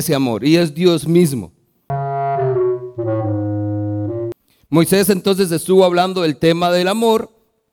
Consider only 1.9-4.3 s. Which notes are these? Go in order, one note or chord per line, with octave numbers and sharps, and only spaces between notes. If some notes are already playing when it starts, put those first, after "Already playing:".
Already playing: C#3
C3
B2
A#2
A2
G#2
A#2